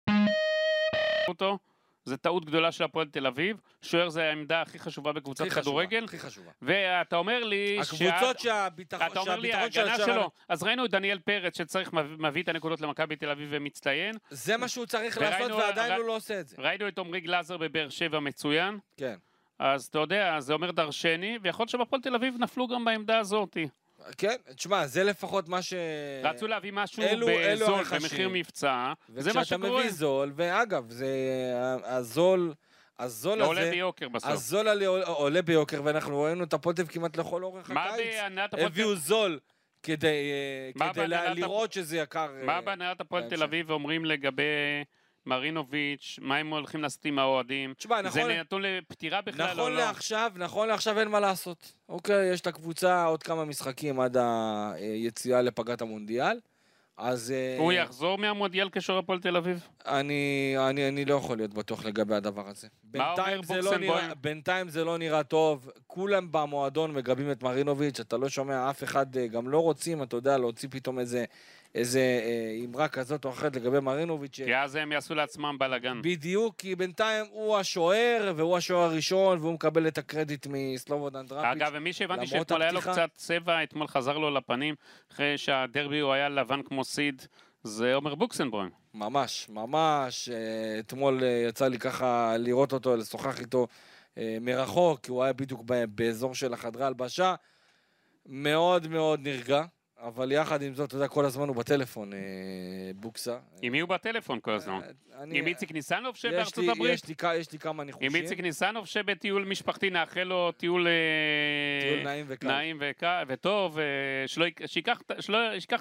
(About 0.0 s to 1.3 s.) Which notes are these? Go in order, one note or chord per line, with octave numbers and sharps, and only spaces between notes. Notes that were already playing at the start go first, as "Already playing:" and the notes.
G#3
D#5
D5 D#5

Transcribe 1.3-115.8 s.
אותו. זו טעות גדולה של הפועל תל אביב. שוער זה העמדה הכי חשובה בקבוצת הכי כדורגל. הכי חשובה. ואתה אומר לי הקבוצות שעד- שהביטחון אתה אומר לי, ההגנה. שלו, אז ראינו את דניאל פרץ שצריך, מביא מביא את הנקודות למכבי תל אביב ומצטיין. זה מה שהוא צריך וראינו- לעשות ועדיין ר- הוא לא עושה את זה. ראינו את עמרי גלאזר בבאר שבע מצוין. כן. אז אתה יודע, זה אומר דרשני, ויכול להיות שבפועל תל אביב נפלו גם בעמדה הזאת. כן, תשמע, זה לפחות מה ש... רצו להביא משהו אלו- אלו בזול, הרכשים. במחיר מבצע, זה מה וכשאתה שקורה. מביא זול, ואגב, זה הזול, הזול לא עולה הזה, ביוקר בסוף. הזול עולה, עולה ביוקר, ואנחנו ראינו את הפוטב כמעט לכל אורך מה הקיץ. בהנהלת הפועל הביאו זול כדי, אה, מה כדי לה- לראות שזה יקר. מה אה, בהנהלת הפועל בהמשך. תל אביב אומרים לגבי מרינוביץ', מה הם הולכים לעשות עם האוהדים? תשמע, נכון- זה נתון לפטירה בכלל או נכון לא? לעכשיו, נכון לעכשיו אין מה לעשות. אוקיי, יש את הקבוצה עוד כמה משחקים עד היציאה לפגרת המונדיאל. אז אה, הוא יחזור מהמונדיאל כשוער הפועל תל אביב? אני, אני, אני לא יכול להיות בטוח לגבי הדבר הזה. בינתיים זה, לא? נראה, בינתיים זה לא נראה טוב, כולם במועדון מגבים את מרינוביץ', אתה לא שומע אף אחד, אה, גם לא רוצים, אתה יודע, להוציא פתאום איזה, איזה אה, אמרה כזאת או אחרת לגבי מרינוביץ'. כי אז הם יעשו לעצמם בלאגן. בדיוק, כי בינתיים הוא השוער, והוא השוער הראשון, והוא מקבל את הקרדיט מסלובודן דראפיץ'. אגב, ומי שהבנתי שאתמול היה לו קצת צבע, אתמול חזר לו לפנים, אחרי שהדרבי הוא היה לבן כמו סיד, זה עומר בוקסנבוים. ממש, ממש. אה, אתמול אה, יצא לי ככה לראות אותו, לשוחח איתו מרחוק, כי הוא היה בדיוק באזור של החדרי הלבשה. מאוד מאוד נרגע, אבל יחד עם זאת, אתה יודע, כל הזמן הוא בטלפון, אה, בוקסה. עם מי הוא בטלפון כל הזמן? אה, אני- עם איציק ניסנוב יש שבארצות לי- הברית? יש לי כ- יש לי כמה ניחושים. עם איציק ניסנוב שבטיול משפחתי נאחל לו טיול... אה, טיול נעים וקל. נעים וטוב, אה, שלא את- ישכח